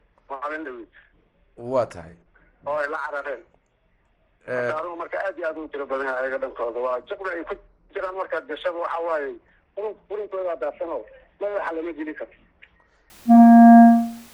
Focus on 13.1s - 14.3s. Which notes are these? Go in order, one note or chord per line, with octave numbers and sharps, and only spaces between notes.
A#3